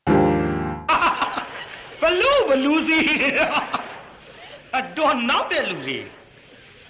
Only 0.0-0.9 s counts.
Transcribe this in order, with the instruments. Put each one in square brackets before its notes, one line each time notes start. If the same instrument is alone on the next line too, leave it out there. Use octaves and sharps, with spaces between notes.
[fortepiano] D#2 G#2 F3 A#3 D4 G4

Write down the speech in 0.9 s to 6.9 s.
ဘလူးဘလူးစီးအတော်နောက်တဲ့လူတွေ